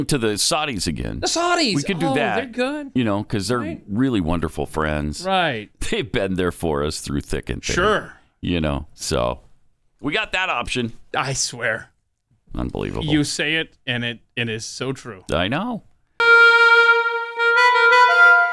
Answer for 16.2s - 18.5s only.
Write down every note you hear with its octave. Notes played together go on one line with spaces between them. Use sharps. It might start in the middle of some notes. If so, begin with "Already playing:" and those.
Already playing: A#4
A#4
B4
A#4
B4
F5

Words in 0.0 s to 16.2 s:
to the Saudis again. the Saudis. We could do Oh, that. They're good. You know, because they're Right. really wonderful friends. Right. They've been there for us through thick and thin. Sure. You know, so we got that option. I swear. Unbelievable. You say it, and it it is so true. I know.